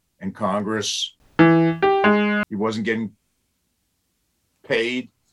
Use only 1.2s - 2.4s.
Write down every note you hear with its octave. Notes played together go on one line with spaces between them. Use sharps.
E3
G4
G#3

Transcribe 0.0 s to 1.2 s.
and Congress.